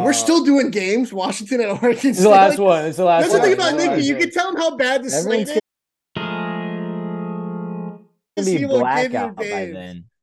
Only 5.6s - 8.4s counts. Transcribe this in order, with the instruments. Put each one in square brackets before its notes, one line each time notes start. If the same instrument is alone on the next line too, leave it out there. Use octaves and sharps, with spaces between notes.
[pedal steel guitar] F3 G#3 A3 G#4 A#4